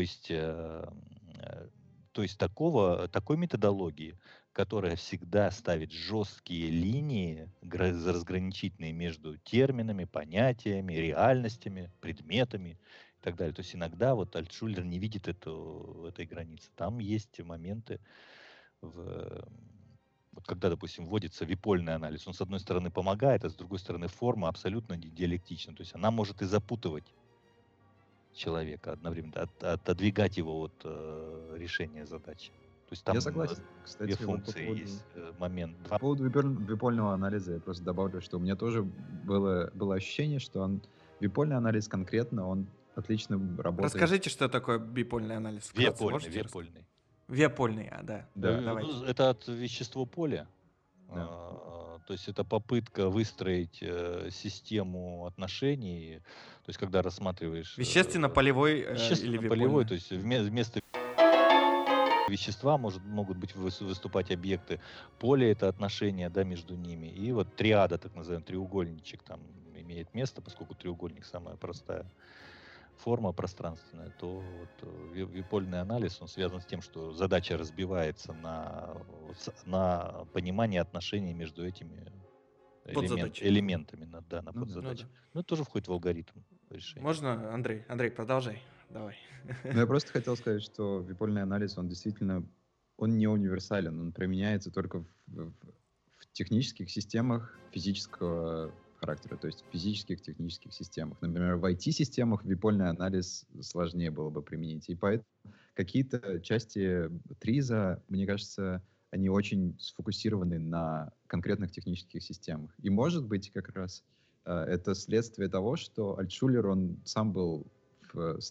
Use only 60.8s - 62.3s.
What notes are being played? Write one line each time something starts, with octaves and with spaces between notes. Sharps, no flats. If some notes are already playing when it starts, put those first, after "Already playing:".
B2
E4 G4 A4 E5
C4 F#4 C#5
C#4 F4 C#5 A5
C#4 G#4 C5
A4 A#4